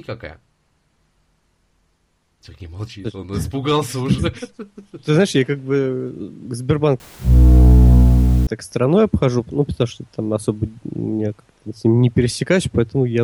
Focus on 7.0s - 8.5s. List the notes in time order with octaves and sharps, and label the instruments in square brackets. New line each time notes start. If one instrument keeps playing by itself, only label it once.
[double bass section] B1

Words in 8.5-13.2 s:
так стороной обхожу, ну, потому что там особо я с ним не пересекаюсь, поэтому я